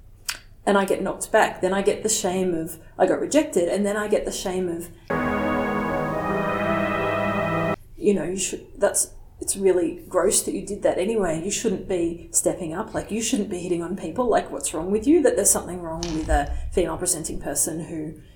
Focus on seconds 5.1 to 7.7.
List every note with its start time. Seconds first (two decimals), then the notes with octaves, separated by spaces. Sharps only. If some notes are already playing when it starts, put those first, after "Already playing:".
Already playing: E2 D#3 G#3 B3 C#5
6.02 G#2 E3 G3 D#5
6.41 E5
6.78 D#5
7.17 D#5